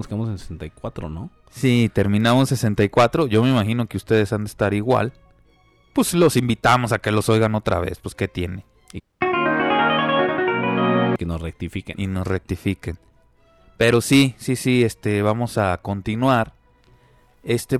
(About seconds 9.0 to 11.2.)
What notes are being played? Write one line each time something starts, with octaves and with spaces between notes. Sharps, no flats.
F#4
D#3 A#3 C#4 F4
D#4
F#4
G#4
A#4
D#5
C#5
C#5
F#4
D#4
F#4
B2 F#3 A#3 C#4 A#4
B4
D#5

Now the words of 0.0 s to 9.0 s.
nos quedamos en 64, ¿no? Sí, terminamos 64. Yo me imagino que ustedes han de estar igual. Pues los invitamos a que los oigan otra vez, pues qué tiene. Y